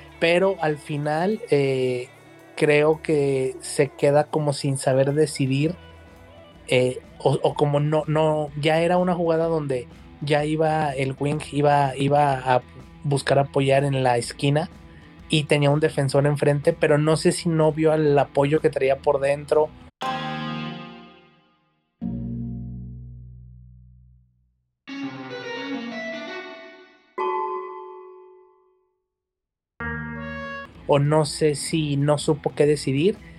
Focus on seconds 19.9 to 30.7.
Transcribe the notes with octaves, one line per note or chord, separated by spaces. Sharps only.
D#2 F3 C4 C5 G#5
B1 F#3 A#3
C#4
C3
C3
B4
A#4
C#4
A#3
E5
D4
F#4
F#4 G#4 A5 C#6
D#2 A#3
C#5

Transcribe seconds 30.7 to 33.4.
o no sé si no supo qué decidir